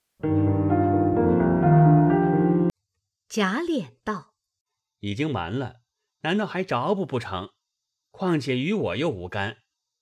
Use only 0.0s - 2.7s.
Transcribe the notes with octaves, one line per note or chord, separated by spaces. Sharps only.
G2 D#3
D#3
F4
D#3
F2 A#3
C2
D#3 F4
D3
F3 G4
D#3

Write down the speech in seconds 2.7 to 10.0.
贾琏道：“已经完了，难道还着不不成？况且与我又无干。